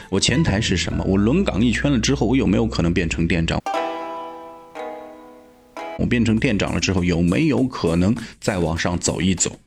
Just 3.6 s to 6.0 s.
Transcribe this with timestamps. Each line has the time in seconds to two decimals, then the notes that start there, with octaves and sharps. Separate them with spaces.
3.66 G4
3.74 E3 G3 B3 E4
4.75 D#3 G#3 B3
5.77 C#3 G#3 B3 E4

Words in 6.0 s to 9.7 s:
我变成店长了之后，有没有可能再往上走一走？